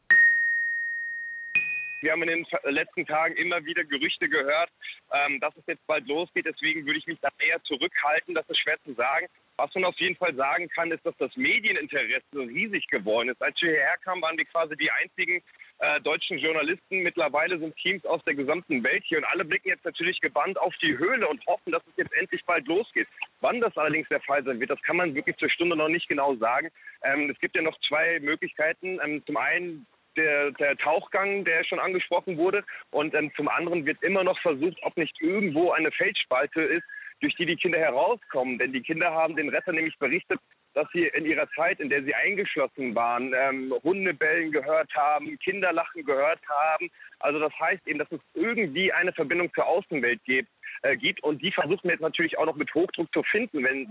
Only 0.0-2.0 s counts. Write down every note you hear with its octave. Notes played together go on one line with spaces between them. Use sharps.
A#6
D#7